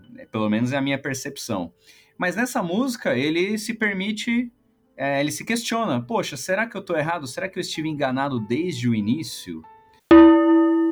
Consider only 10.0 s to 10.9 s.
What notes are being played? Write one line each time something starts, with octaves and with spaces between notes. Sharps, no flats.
E4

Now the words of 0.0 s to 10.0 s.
Né? Pelo menos é a minha percepção. Mas nessa música, ele se permite, é, ele se questiona: poxa, será que eu estou errado? Será que eu estive enganado desde o início?